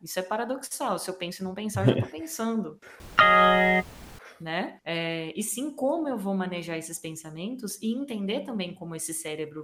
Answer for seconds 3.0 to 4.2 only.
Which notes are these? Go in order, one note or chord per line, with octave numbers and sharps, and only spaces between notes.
F#3 G#4 D#5 D#6 F6